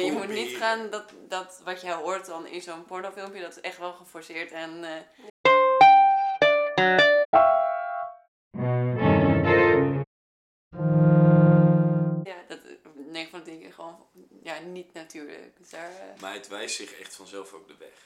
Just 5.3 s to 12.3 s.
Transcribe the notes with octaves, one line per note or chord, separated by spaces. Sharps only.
C5
G5
D5
F#3
D5
E5 F5 G5 C#6 E6
B2
E2 G2 C3 D#3 C#4 A4
F4 A4 A#4 C5 D#5
C#3
D#3 F3